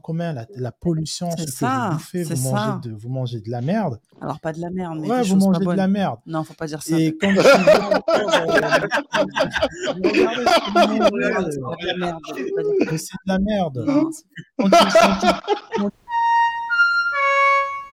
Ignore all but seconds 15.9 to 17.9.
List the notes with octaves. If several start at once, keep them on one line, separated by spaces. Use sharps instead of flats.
A#5
F6
C#5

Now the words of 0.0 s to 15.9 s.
commun, la, la pollution, ce ça, que vous bouffez, vous mangez, de, vous mangez de la merde. Alors, pas de la merde, mais ouais, vous mangez de la merde. Non, faut pas dire ça. Et quand je c'est de la merde. Quand